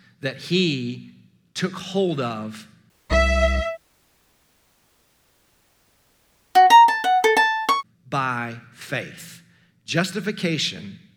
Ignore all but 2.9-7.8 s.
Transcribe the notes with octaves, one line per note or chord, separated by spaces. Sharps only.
C2 E5
F#4
A#5
A5
F#5
A4
A5
C#6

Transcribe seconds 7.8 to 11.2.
by faith. Justification